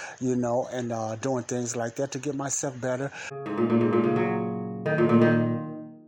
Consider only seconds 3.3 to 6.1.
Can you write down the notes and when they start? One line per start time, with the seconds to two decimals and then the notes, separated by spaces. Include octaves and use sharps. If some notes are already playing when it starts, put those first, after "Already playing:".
Already playing: C#3
3.46 G#2
3.58 A#2
3.70 A#2
3.81 G#2
3.93 A#2
4.04 C#3
4.16 F#3
4.86 D#3
4.98 A#2
5.09 A#2
5.21 D#3